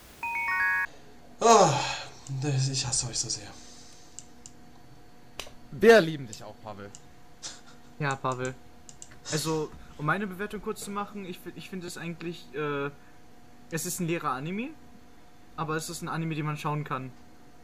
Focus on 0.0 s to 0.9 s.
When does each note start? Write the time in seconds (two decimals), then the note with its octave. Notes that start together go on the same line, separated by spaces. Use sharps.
0.23 A#5 D#7
0.35 C#7
0.48 C#6 F#6 A#6
0.60 G#6